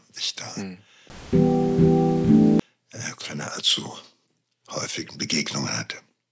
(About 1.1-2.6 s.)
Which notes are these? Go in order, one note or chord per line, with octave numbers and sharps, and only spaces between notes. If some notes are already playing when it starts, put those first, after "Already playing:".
E3 G3 B3 G4
E3 G3 B3 G4
E3 A3 D4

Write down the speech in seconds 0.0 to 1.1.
ich da hm.